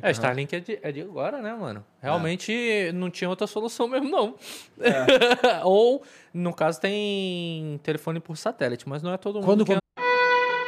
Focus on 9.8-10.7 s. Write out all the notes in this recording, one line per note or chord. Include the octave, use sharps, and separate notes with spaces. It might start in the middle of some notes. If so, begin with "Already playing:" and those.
B4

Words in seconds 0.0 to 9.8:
É, Starlink é de, é de agora, né, mano? Realmente não tinha outra solução mesmo, não. É. Ou, no caso, tem telefone por satélite, mas não é todo mundo Quando que anda